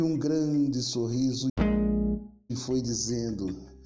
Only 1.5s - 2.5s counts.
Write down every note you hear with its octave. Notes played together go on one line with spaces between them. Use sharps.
A#1 A#2 D#3 G#3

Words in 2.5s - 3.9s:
e foi dizendo: